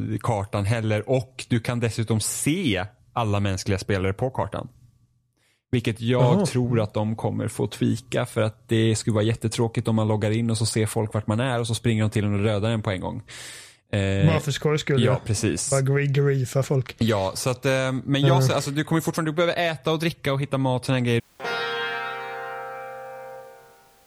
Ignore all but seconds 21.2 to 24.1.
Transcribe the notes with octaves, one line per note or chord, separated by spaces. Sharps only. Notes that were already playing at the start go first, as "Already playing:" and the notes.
C3 A#3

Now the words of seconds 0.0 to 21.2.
kartan heller. Och du kan dessutom se alla mänskliga spelare på kartan. Vilket jag Aha. tror att de kommer få tvika för att det skulle vara jättetråkigt om man loggar in och så ser folk vart man är och så springer de till en och dödar en på en gång. Eh, Bara för skojs skull. Ja, precis. Bara griefa folk. Ja, så att, eh, men jag, mm. alltså, du kommer fortfarande, du behöver äta och dricka och hitta mat och sådana grejer.